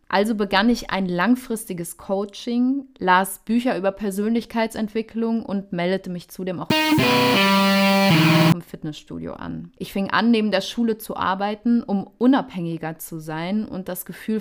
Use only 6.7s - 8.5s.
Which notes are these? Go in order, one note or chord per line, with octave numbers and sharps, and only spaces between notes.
D#4
C3 B4
G3
E3 D#4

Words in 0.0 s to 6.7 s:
Also begann ich ein langfristiges Coaching, las Bücher über Persönlichkeitsentwicklung und meldete mich zudem auch